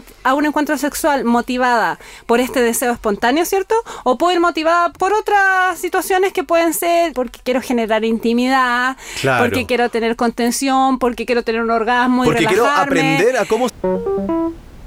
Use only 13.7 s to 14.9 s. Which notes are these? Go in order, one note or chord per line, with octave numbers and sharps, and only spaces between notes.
F#3
A#4
G4
G3
E4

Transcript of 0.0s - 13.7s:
a un encuentro sexual motivada por este deseo espontáneo, ¿cierto? O puedo ir motivada por otras situaciones que pueden ser porque quiero generar intimidad, porque quiero tener contención, porque quiero tener un orgasmo porque y quiero aprender a cómo